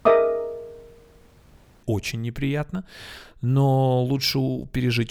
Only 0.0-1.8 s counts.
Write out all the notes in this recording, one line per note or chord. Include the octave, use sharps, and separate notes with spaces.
G#4 A#4 D#5 E5 D6 D#6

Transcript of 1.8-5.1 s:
очень неприятно, но лучше пережить